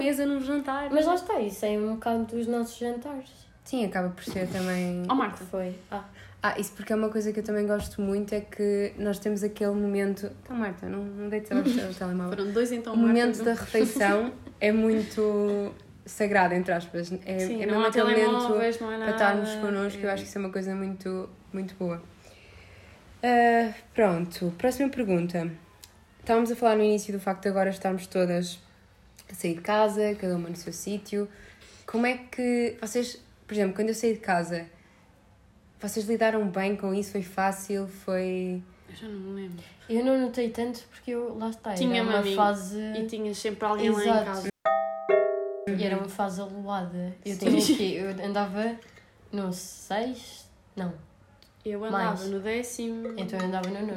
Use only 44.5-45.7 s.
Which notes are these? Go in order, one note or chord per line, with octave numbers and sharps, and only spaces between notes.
E5 G5 D#6
G4 G#4 B4 D#5 E5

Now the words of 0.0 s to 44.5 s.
mesa num jantar. Mas lá está, isso é um bocado dos nossos jantares. Sim, acaba por ser também. oh Marta, Foi. Ah, Ah, isso porque é uma coisa que eu também gosto muito, é que nós temos aquele momento. Então, Marta, não, não deites abaixo o telemóvel. foram dois então O momento Marta, da refeição é muito sagrado, entre aspas. É, Sim, é não mesmo há aquele momento há para estarmos connosco, eu acho que isso é uma coisa muito, muito boa. Ah, pronto, próxima pergunta. Estávamos a falar no início do facto de agora estarmos todas a sair de casa, cada uma no seu sítio. Como é que vocês, por exemplo, quando eu saí de casa, vocês lidaram bem com isso? Foi fácil? Foi. Eu já não me lembro. eu não notei tanto porque eu, lá está, Tinha era uma fase... E tinhas sempre alguém lá em Exato, casa.